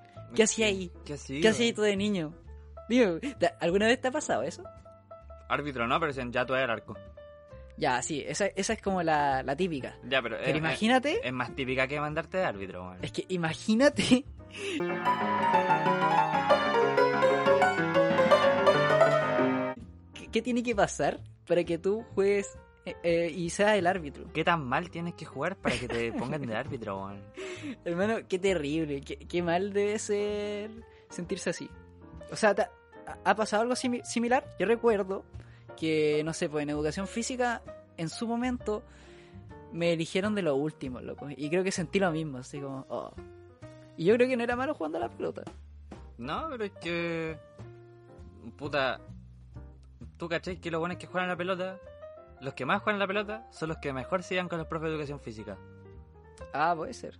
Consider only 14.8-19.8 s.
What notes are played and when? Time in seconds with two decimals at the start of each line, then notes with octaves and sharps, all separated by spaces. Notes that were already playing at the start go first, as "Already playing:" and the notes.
Already playing: F3
14.89 A1
15.05 A1 B5
15.21 G#2
15.38 A1 A#5
15.53 F#3 A5
15.69 D#3 A5
15.86 F#3 B5
16.01 D#3 B5
16.11 G#5
16.17 D#3 A5
16.33 F#2 G#5
16.49 C#2 D5
16.66 C#2
16.74 A#4
16.82 C#3
16.97 C#3 B4
17.13 C#2
17.22 C5
17.30 C#3
17.46 G2 C#5
17.62 G2 F#5
17.78 E3
17.94 E3 C#5
18.10 G1
18.18 C5
18.26 G1
18.31 D5
18.42 G#1 C#5
18.58 G2
18.67 D5
18.74 D3
18.90 D3 D#5
19.01 E5
19.06 D3 D#5
19.22 G#1
19.38 C3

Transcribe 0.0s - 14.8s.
¿Qué hacía ahí? ¿Qué hacía? ¿Qué hacía ahí tú de niño? ¿te- ¿alguna vez te ha pasado eso? Árbitro no, pero ya tú eres el arco. Ya, sí, esa, esa es como la, la típica. Ya, pero. Pero es- imagínate, Es, es más típica que mandarte de árbitro, weón. es que imagínate